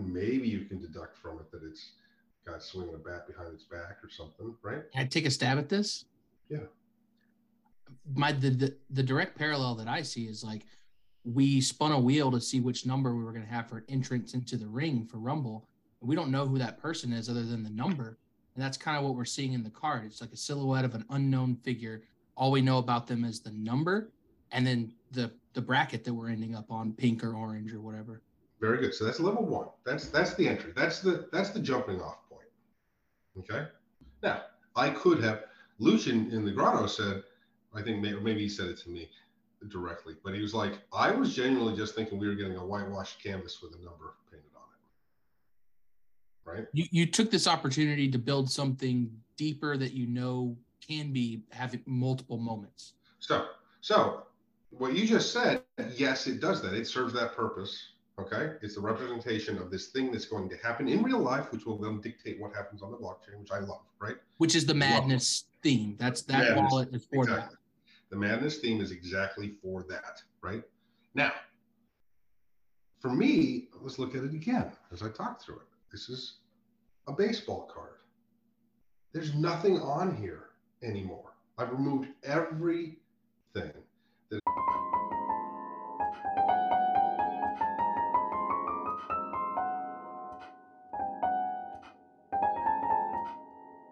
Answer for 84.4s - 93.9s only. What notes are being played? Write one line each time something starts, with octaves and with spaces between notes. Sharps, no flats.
B5
C6
B5
C6
B5
A#5
A5
G#5
G5
G5
F#5
F#5
G5
G#5
G#5
A5
A#5
A#5
B5
C6
C#6
D6
D#6
E6
C6
F#5
G#5
G5
F#5
G5
G#5
A#5
A5
A#5
A5
A#5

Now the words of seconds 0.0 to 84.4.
and maybe you can deduct from it that it's got swinging a bat behind its back or something, right? Can I take a stab at this? Yeah. My the, the the direct parallel that I see is like we spun a wheel to see which number we were going to have for entrance into the ring for Rumble. And we don't know who that person is other than the number. And that's kind of what we're seeing in the card. It's like a silhouette of an unknown figure. All we know about them is the number and then the the bracket that we're ending up on, pink or orange or whatever. Very good. So that's level one. That's that's the entry. That's the that's the jumping off. Okay. Now I could have Lucian in the grotto said, I think maybe, maybe he said it to me directly, but he was like, I was genuinely just thinking we were getting a whitewashed canvas with a number painted on it. Right. You you took this opportunity to build something deeper that you know can be having multiple moments. So so what you just said, yes, it does that. It serves that purpose. Okay. It's the representation of this thing that's going to happen in real life, which will then dictate what happens on the blockchain, which I love, right? Which is the madness theme. That's that madness, wallet is for exactly. that. The madness theme is exactly for that, right? Now, for me, let's look at it again as I talk through it. This is a baseball card. There's nothing on here anymore. I've removed everything that